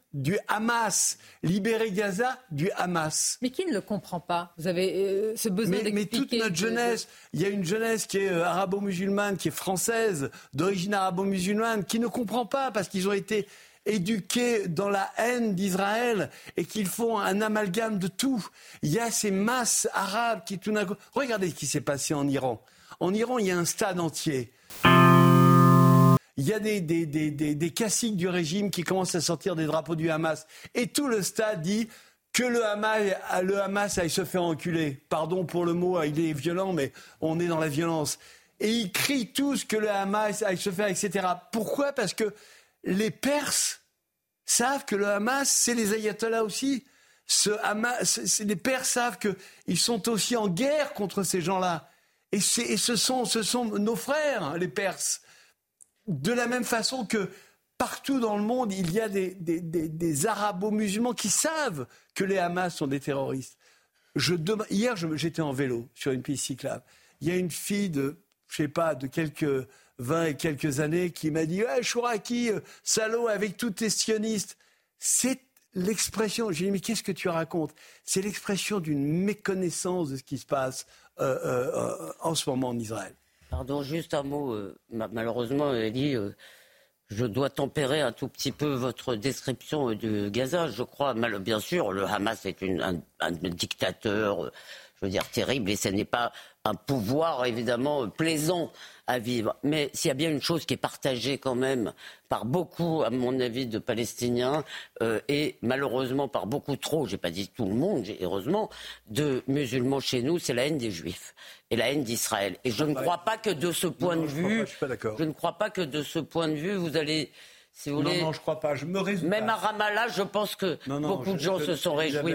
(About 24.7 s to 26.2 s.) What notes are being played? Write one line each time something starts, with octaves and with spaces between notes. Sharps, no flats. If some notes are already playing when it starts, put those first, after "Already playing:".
C3 F3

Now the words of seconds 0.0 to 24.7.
du Hamas, libérer Gaza du Hamas. Mais qui ne le comprend pas? Vous avez euh, ce besoin d'expliquer. Mais toute notre jeunesse, il y a une jeunesse qui est euh, arabo-musulmane, qui est française, d'origine arabo-musulmane, qui ne comprend pas parce qu'ils ont été éduqués dans la haine d'Israël et qu'ils font un amalgame de tout. Il y a ces masses arabes qui tout d'un coup... Regardez ce qui s'est passé en Iran. En Iran, il y a un stade entier